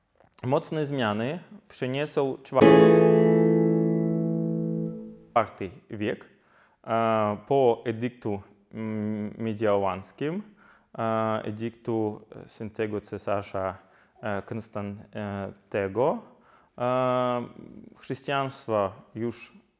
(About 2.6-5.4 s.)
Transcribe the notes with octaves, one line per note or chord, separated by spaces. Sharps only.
E3 A3 C#4 F4 G#4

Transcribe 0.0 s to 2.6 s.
Mocne zmiany przyniósł